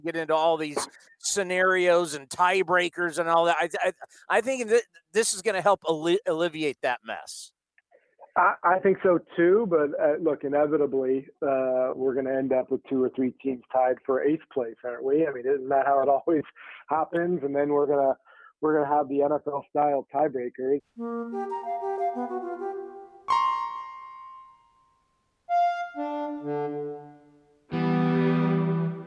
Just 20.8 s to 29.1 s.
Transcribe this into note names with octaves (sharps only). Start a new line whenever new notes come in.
A#3
G4
A#5
F5
G4
F5
B3
F#4
F4
G4
A#5 C6 C#6
F5
D4
D3
E3 G3 B3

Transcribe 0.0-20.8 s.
get into all these scenarios and tiebreakers and all that. I, I, I think that this is going to help alleviate that mess. I, I think so too, but uh, look, inevitably, uh, we're going to end up with two or three teams tied for eighth place, aren't we? I mean, isn't that how it always happens? And then we're gonna we're gonna have the NFL style tiebreakers